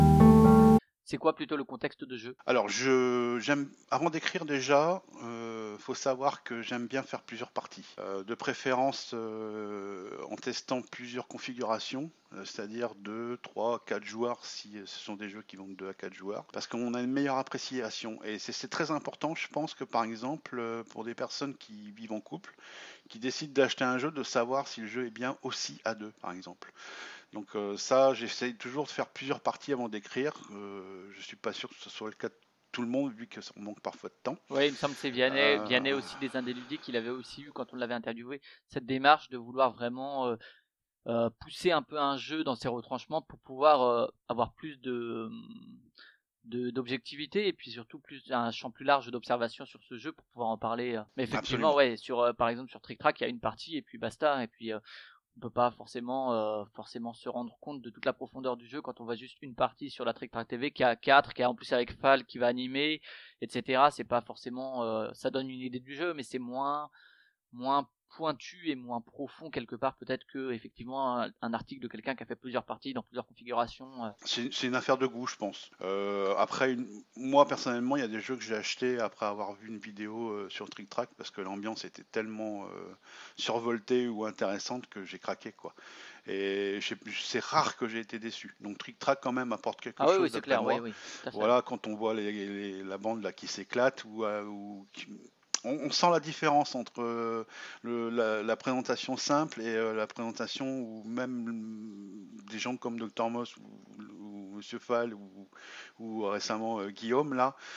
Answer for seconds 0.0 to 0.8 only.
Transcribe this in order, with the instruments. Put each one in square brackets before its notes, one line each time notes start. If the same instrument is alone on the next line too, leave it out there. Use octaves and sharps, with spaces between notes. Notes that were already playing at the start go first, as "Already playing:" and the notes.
Already playing: [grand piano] D#2 [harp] G3
[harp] A3
G3